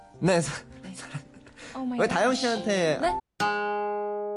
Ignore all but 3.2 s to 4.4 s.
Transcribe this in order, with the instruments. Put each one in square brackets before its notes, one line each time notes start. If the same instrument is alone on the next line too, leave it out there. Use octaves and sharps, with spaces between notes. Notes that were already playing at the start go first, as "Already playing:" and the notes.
[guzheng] G#3